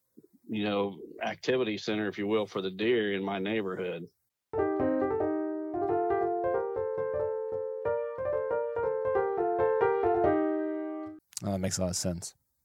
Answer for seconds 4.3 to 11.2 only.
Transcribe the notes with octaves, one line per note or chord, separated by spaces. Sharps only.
A4
D#4 G4
C4 D#4
G4
A4
D#4 G4
F4
G4
F4 A4
G4
F4 A4
C5
G4 A#4
A4 C5
A4 C5
D5
A4 C5
A4 C5
A#4 D5
C5
D5
A4 C5
A#4 D5
A#4
A4 C5
C5
G4 A#4
F4 A4
A4 C5
G4 A#4
F4 A4
F4
D#4 G4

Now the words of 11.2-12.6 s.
Oh, that makes a lot of sense.